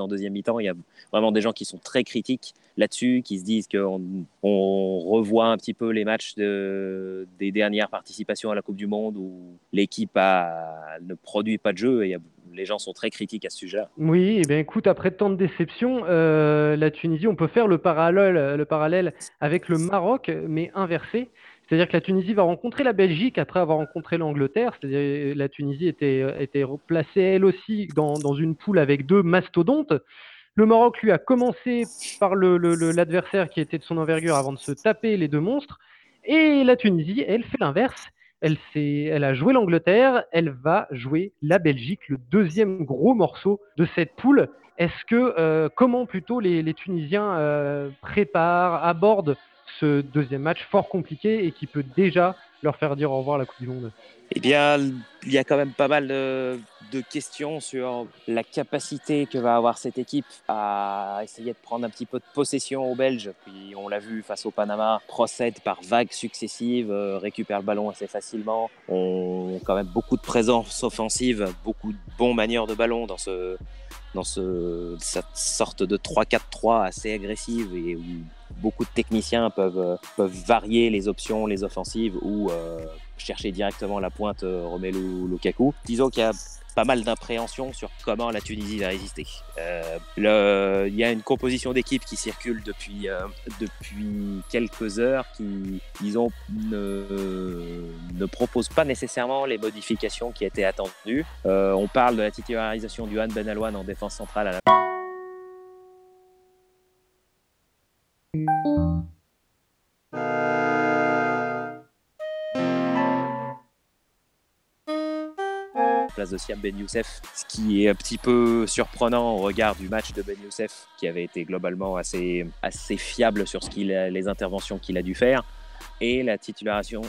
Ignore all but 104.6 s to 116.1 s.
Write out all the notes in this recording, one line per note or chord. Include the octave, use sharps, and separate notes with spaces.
F#4 E5 B5 C#6
D#3
G5
D4
E2
B2 D#3 D#4 A4 F5
D#5
C3 F3 A#3 C4
C#5 A5 B5
D#4
G4
A#3 C4 G#5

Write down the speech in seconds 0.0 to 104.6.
en deuxième mi-temps. Il y a vraiment des gens qui sont très critiques là-dessus, qui se disent qu'on on revoit un petit peu les matchs de, des dernières participations à la Coupe du Monde où l'équipe ne produit pas de jeu et les gens sont très critiques à ce sujet-là. Oui, et eh bien écoute, après tant de déceptions, euh, la Tunisie, on peut faire le parallèle, le parallèle avec le Maroc, mais inversé. C'est-à-dire que la Tunisie va rencontrer la Belgique après avoir rencontré l'Angleterre. C'est-à-dire que la Tunisie était, était placée elle aussi dans, une poule avec deux mastodontes. Le Maroc, lui, a commencé par l'adversaire qui était de son envergure avant de se taper les deux monstres. Et la Tunisie, elle fait l'inverse. Elle, a joué l'Angleterre, elle va jouer la Belgique, le deuxième gros morceau de cette poule. Est-ce que, euh, comment plutôt les, les Tunisiens euh, préparent, abordent ce deuxième match fort compliqué et qui peut déjà leur faire dire au revoir à la Coupe du Monde Eh bien, il y a quand même pas mal de, questions sur la capacité que va avoir cette équipe à essayer de prendre un petit peu de possession aux Belges. Puis on l'a vu face au Panama, procède par vagues successives, euh, récupère le ballon assez facilement. On a quand même beaucoup de présence offensive, beaucoup de bons manières de ballon dans ce dans ce, cette sorte de 3-4-3 assez agressive et où beaucoup de techniciens peuvent, euh, peuvent varier les options, les offensives ou euh, chercher directement la pointe euh, Romelu Lukaku. Disons qu'il y a pas mal d'appréhension sur comment la Tunisie va résister. Euh, il y a une composition d'équipe qui circule depuis, euh, depuis quelques heures qui, disons, ne, ne propose pas nécessairement les modifications qui étaient attendues. Euh, on parle de la titularisation du Han Ben Alouane en défense centrale à la